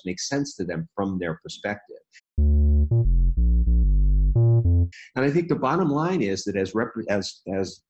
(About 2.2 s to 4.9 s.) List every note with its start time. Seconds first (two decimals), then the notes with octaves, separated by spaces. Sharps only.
2.38 D2
2.91 A#2
3.05 F1
3.37 A#1
3.66 A#1
3.84 G1
4.35 A#2
4.65 F2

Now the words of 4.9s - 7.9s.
And I think the bottom line is that as, rep- as, as